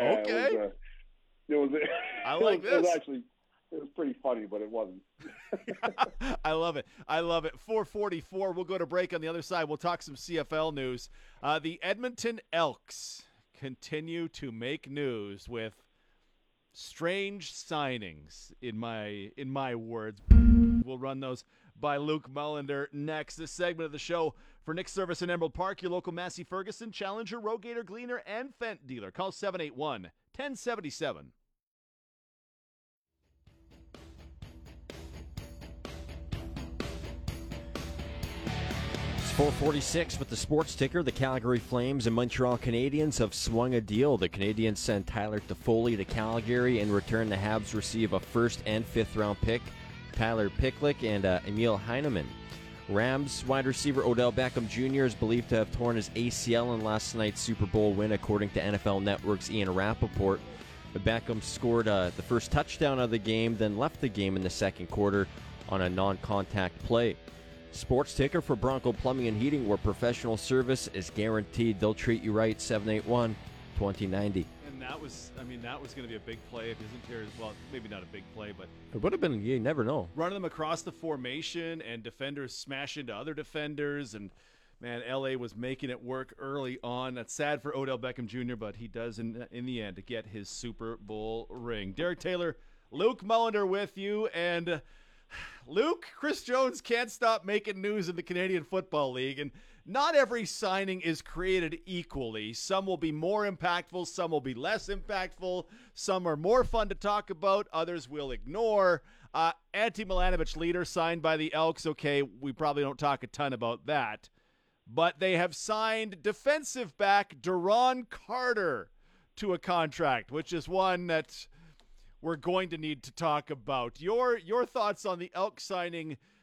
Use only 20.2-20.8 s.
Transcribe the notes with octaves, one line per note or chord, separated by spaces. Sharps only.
A#3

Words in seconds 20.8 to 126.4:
We'll run those by Luke Mullender next. This segment of the show for Nick Service in Emerald Park, your local Massey Ferguson, Challenger, Rogator, Gleaner, and Fendt dealer. Call 781 1077. 446 with the sports ticker. The Calgary Flames and Montreal Canadiens have swung a deal. The Canadiens sent Tyler Toffoli to Calgary. In return, the Habs receive a first and fifth round pick, Tyler Pitlick and uh, Emil Heineman. Rams wide receiver Odell Beckham Jr. is believed to have torn his ACL in last night's Super Bowl win, according to NFL Network's Ian Rapoport. Beckham scored uh, the first touchdown of the game, then left the game in the second quarter on a non contact play. Sports ticker for Bronco Plumbing and Heating, where professional service is guaranteed. They'll treat you right. 781 2090. And that was, I mean, that was going to be a big play if isn't there? Well, maybe not a big play, but It would have been, you never know. running them across the formation and defenders smash into other defenders and man la was making it work early on that's sad for odell beckham jr but he does in, in the end to get his super bowl ring derek taylor luke mullender with you and uh, luke chris jones can't stop making news in the canadian football league and not every signing is created equally. Some will be more impactful, some will be less impactful, some are more fun to talk about, others will ignore. Uh, Ante Milanovic-Litre signed by the Elks. Okay, we probably don't talk a ton about that. But they have signed defensive back Duron Carter to a contract, which is one that we're going to need to talk about. Your your thoughts on the Elk signing